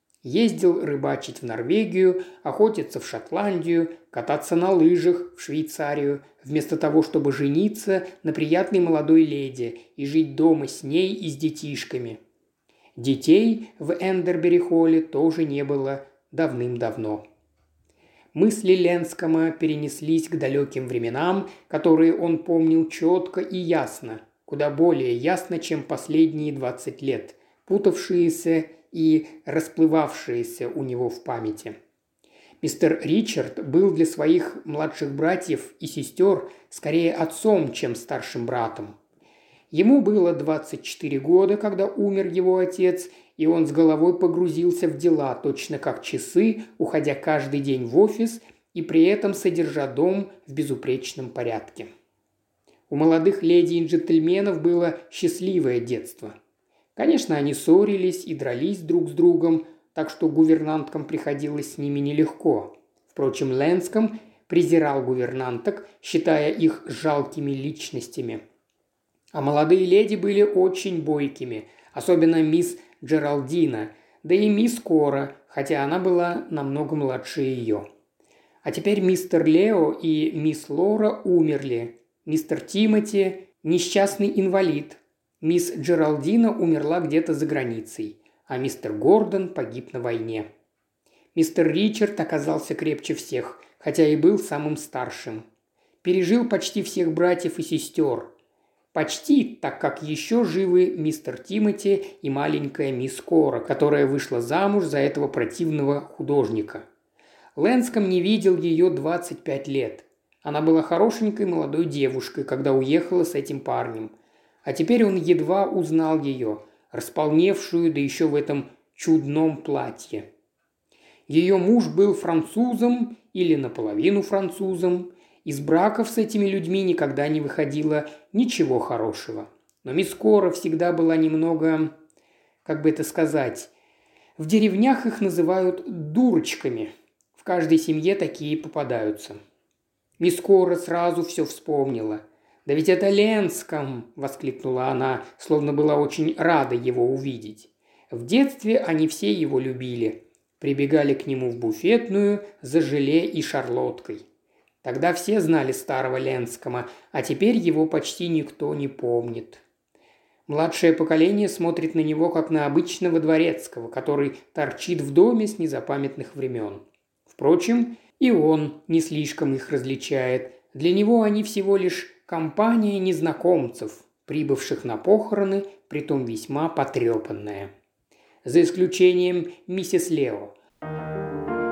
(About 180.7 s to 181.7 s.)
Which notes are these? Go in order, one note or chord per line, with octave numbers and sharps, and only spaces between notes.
D#2 D#4
D#2
G3
D3
A#3 F4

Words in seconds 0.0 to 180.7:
Ездил рыбачить в Норвегию, охотиться в Шотландию, кататься на лыжах в Швейцарию, вместо того, чтобы жениться на приятной молодой леди и жить дома с ней и с детишками. Детей в Эндербери-холле тоже не было давным-давно. Мысли Ленскома перенеслись к далеким временам, которые он помнил четко и ясно, куда более ясно, чем последние 20 лет, путавшиеся и расплывавшиеся у него в памяти. Мистер Ричард был для своих младших братьев и сестер скорее отцом, чем старшим братом. Ему было 24 года, когда умер его отец, и он с головой погрузился в дела, точно как часы, уходя каждый день в офис и при этом содержа дом в безупречном порядке. У молодых леди и джентльменов было счастливое детство– Конечно, они ссорились и дрались друг с другом, так что гувернанткам приходилось с ними нелегко. Впрочем, Лэнском презирал гувернанток, считая их жалкими личностями. А молодые леди были очень бойкими, особенно мисс Джералдина, да и мисс Кора, хотя она была намного младше ее. А теперь мистер Лео и мисс Лора умерли. Мистер Тимоти– несчастный инвалид, Мисс Джералдина умерла где-то за границей, а мистер Гордон погиб на войне. Мистер Ричард оказался крепче всех, хотя и был самым старшим. Пережил почти всех братьев и сестер. Почти, так как еще живы мистер Тимоти и маленькая мисс Кора, которая вышла замуж за этого противного художника. Лэнском не видел ее 25 лет. Она была хорошенькой молодой девушкой, когда уехала с этим парнем. А теперь он едва узнал ее, располневшую, да еще в этом чудном платье. Ее муж был французом или наполовину французом. Из браков с этими людьми никогда не выходило ничего хорошего. Но мисс Кора всегда была немного, как бы это сказать, в деревнях их называют дурочками. В каждой семье такие попадаются. Мисс Кора сразу все вспомнила. «Да ведь это Ленском!»– воскликнула она, словно была очень рада его увидеть. В детстве они все его любили. Прибегали к нему в буфетную за желе и шарлоткой. Тогда все знали старого Ленского, а теперь его почти никто не помнит. Младшее поколение смотрит на него как на обычного дворецкого, который торчит в доме с незапамятных времен. Впрочем, и он не слишком их различает. Для него они всего лишь компания незнакомцев, прибывших на похороны, притом весьма потрепанная за исключением миссис Лео.